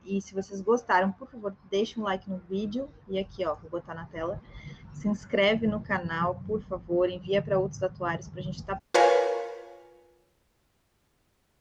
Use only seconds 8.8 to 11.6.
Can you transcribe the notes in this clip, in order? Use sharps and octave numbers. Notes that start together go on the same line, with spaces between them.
F4 A#4 B4 C#5 F5 G#5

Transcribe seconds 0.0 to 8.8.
E se vocês gostaram, por favor, deixe um like no vídeo. E aqui, ó, vou botar na tela. Se inscreve no canal, por favor, envia para outros atuários para a gente estar tá